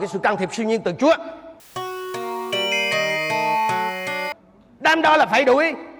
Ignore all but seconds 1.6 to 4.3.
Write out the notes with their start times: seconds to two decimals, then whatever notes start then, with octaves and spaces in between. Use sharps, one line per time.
1.76 F#4
2.14 A#3
2.52 G3 D7 F#7
2.72 C7 D#7
2.91 D#3 A#6 D7
3.10 C7
3.30 A3
3.69 F#3
4.07 D4 C7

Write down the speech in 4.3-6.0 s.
đám đó là phải đuổi